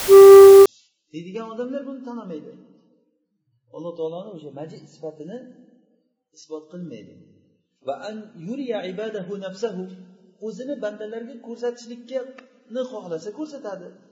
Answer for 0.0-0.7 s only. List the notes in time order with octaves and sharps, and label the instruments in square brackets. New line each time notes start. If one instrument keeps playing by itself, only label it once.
[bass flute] G4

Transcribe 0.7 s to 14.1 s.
deydigan odamlar buni tan olmaydi alloh taoloni o'sha majid sifatini isbot qilmaydi. Va an yuriya ibadahu nafsahu o'zini bandalarga ko'rsatishlikni xohlasa ko'rsatadi.